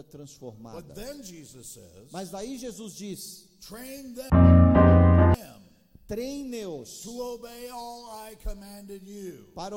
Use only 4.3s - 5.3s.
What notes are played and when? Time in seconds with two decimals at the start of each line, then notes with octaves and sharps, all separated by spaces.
4.32 F2 A#2 G3 C4 D#4
4.75 F2 G#3 B3 D#4 G4 C5
5.18 F3 G#3 B3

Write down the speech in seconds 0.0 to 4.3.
But transformada. then Jesus says, Mas daí Jesus diz: